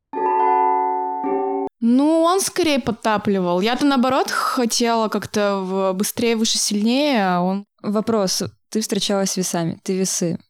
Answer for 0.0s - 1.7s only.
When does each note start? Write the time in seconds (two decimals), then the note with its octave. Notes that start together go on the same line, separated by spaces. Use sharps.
0.13 C#4 F#4 A4 A5
0.26 B5
0.39 F#5 A5
1.24 C#4 G4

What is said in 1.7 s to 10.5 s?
Ну, он скорее подтапливал. Я-то, наоборот, хотела как-то быстрее, выше, сильнее, а он... Вопрос. Ты встречалась с весами, ты весы.